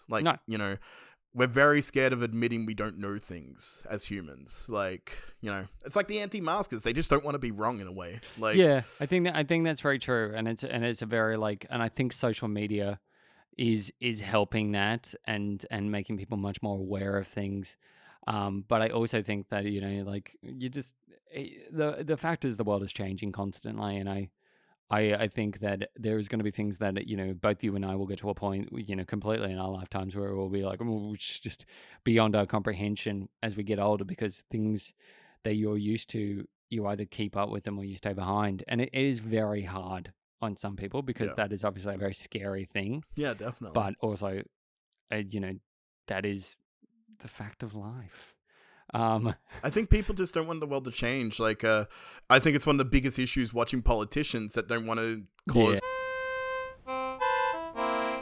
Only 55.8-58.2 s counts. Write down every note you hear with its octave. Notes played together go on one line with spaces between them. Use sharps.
C5
C4
B4 C5 A5
E4
A#3 C4 E4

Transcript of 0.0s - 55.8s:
Like, No. you know, we're very scared of admitting we don't know things as humans. Like, you know, it's like the anti-maskers. They just don't want to be wrong in a way. Like, yeah, I think that I think that's very true, and it's and it's a very like, and I think social media is is helping that and and making people much more aware of things. Um, but I also think that you know, like you just eh, the the fact is the world is changing constantly, and I. I, I think that there's going to be things that you know both you and I will get to a point you know completely in our lifetimes where we'll be like "Oh, just beyond our comprehension as we get older because things that you're used to you either keep up with them or you stay behind and it is very hard on some people because Yeah. that is obviously a very scary thing yeah, definitely. but also uh, you know that is the fact of life. Um, I think people just don't want the world to change. Like, uh, I think it's one of the biggest issues watching politicians that don't want to cause